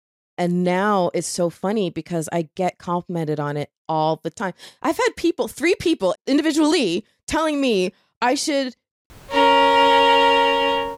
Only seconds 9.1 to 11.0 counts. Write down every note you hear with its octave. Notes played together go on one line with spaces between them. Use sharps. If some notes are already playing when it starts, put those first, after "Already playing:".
C#4 A#4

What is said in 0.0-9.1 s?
And now it's so funny because I get complimented on it all the time. I've had people, three people individually, telling me I should